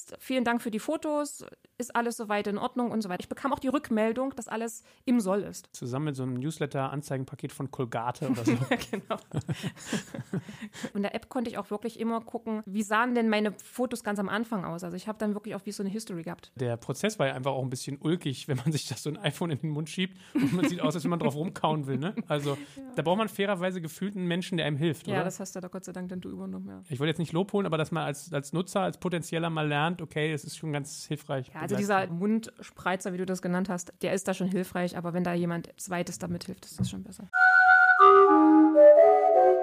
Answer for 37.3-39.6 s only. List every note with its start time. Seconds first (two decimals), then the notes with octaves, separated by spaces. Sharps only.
37.34 F#5 F6 F#6
37.98 G4 D6 D#6
38.29 D#4 G#5
38.74 D5
38.96 G#4 E5 F#5
39.33 F#4 C5 F#5